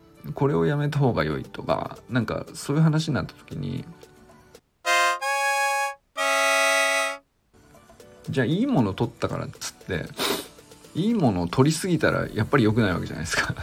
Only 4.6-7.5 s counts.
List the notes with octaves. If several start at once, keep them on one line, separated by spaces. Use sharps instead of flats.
F4 C5 D#5
C#5 G#5
C#4 E5 D#6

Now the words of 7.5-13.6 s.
じゃあいいもの取ったからっつっていいものを取りすぎたらやっぱり良くないわけじゃないですか。